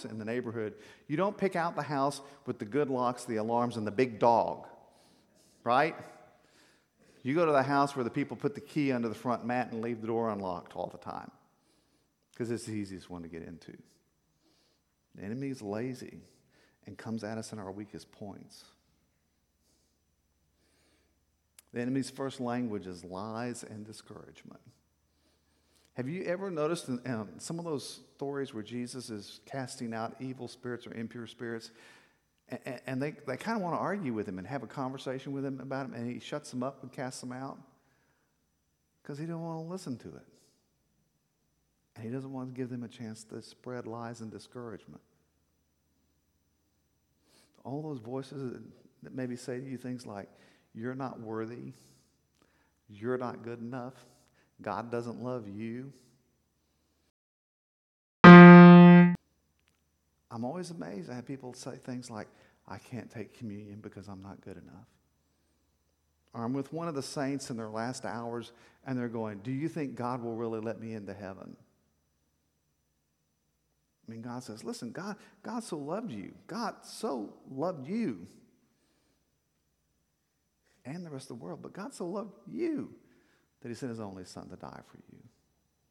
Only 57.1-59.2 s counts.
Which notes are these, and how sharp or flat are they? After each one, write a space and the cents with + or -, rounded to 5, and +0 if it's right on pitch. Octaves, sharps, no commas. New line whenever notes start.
F3 +5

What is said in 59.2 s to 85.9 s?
I'm always amazed. I have people say things like, I can't take communion because I'm not good enough. Or I'm with one of the saints in their last hours and they're going, Do you think God will really let me into heaven? I mean, God says, listen, God, God so loved you. God so loved you and the rest of the world. But God so loved you that he sent his only son to die for you.